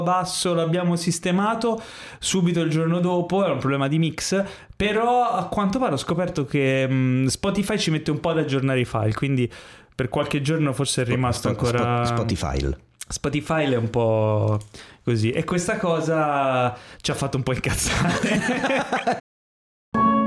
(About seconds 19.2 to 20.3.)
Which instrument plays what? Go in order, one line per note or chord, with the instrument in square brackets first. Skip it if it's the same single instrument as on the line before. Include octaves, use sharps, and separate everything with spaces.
[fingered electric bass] A3 C#4 [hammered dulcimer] C#5